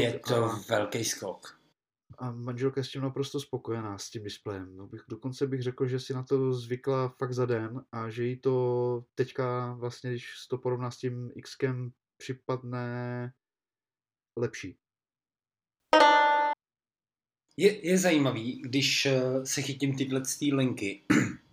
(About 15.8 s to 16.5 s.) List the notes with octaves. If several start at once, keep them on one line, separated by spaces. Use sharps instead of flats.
D#4
D4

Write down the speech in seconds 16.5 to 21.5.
Je, je zajímavý, když eh, se chytím tyhle linky,